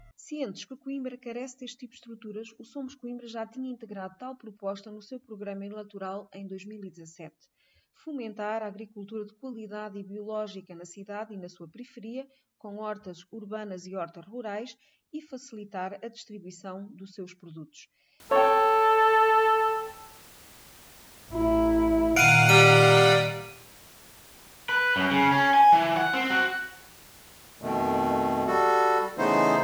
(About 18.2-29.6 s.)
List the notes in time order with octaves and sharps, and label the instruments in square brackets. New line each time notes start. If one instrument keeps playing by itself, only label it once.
[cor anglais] A4 [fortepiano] C#5 G5
[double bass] A1 E4
[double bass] A#2 D#3 [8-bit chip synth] F5 F#5 [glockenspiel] D7 D#7
[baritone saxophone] G3 [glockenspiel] D#7
[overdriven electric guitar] B4
F#2
C#3
C#4
G#5
E3
F#5
C4
F#4
[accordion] F2 B2 D#3 A3
G3 F#4 A4
C#3 E3 A3 B3 D#4 C5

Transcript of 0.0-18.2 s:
Cientes que Coimbra carece deste tipo de estruturas, o Somos Coimbra já tinha integrado tal proposta no seu programa eleitoral em 2017. Fomentar a agricultura de qualidade e biológica na cidade e na sua periferia, com hortas urbanas e hortas rurais, e facilitar a distribuição dos seus produtos.